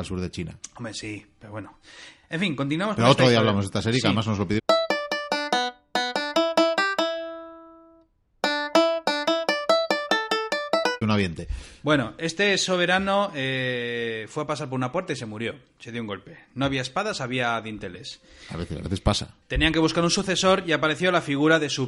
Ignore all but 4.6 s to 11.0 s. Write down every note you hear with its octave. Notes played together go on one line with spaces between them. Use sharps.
E5
D5
D5
D4
B3
B3
D4
E4
E4
G4
E4
D4
E4
D4
E4
D5
E5
D5
A4
A4
D5
E5
B4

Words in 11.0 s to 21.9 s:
un aviente. Bueno, este soberano eh, fue a pasar por una puerta y se murió. Se dio un golpe. No había espadas, había dinteles. A veces, a veces pasa. Tenían que buscar un sucesor y apareció la figura de su